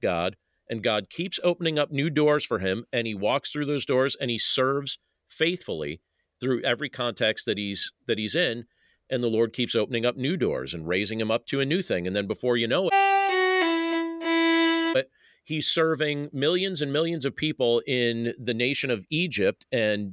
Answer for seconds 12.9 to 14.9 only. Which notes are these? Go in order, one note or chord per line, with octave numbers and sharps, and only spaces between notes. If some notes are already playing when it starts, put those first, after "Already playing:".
Already playing: G4
F#4
E4
E4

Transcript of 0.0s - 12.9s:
god and god keeps opening up new doors for him and he walks through those doors and he serves faithfully through every context that he's that he's in. And the lord keeps opening up new doors and raising him up to a new thing. And then before you know